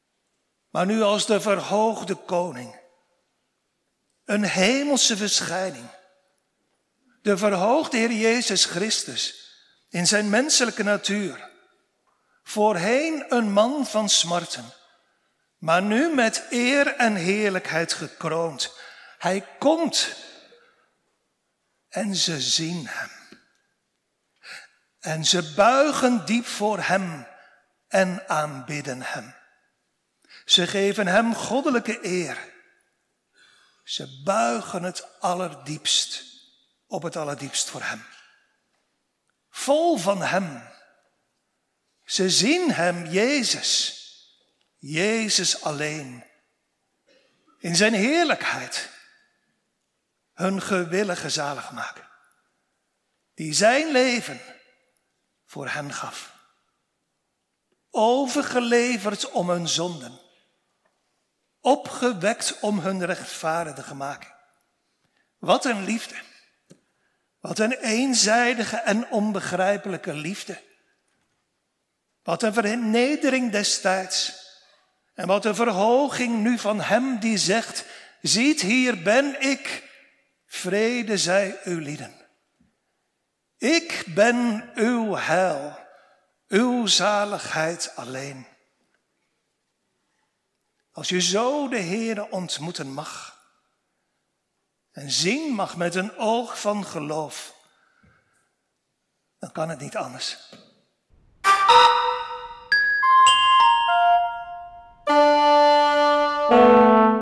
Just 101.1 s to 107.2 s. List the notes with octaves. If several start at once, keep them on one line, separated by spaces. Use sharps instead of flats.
D6
B4 A#5 D#6 E6
G#6
C6
F7 G7
A#5
F5
D4 D5
A3 B3